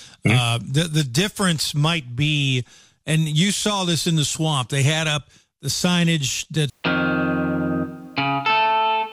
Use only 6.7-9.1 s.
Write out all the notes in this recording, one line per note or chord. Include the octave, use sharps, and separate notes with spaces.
F2 D#3
C#3
A3 A4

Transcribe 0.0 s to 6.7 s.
Mm-hmm. Uh, the the difference might be, and you saw this in the swamp. They had up the signage that